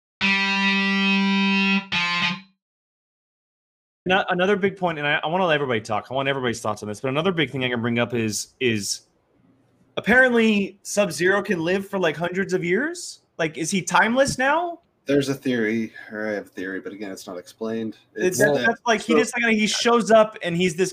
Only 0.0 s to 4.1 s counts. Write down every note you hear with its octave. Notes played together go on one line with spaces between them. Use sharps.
G3
F3
F3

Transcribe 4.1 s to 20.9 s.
and another big point, and I, I want to let everybody talk. I want everybody's thoughts on this. But another big thing I can bring up is is apparently Sub Zero can live for like hundreds of years. Like, is he timeless now? There's a theory, or I have a theory, but again, it's not explained. It's, It's that- that- that's like he just like he shows up and he's this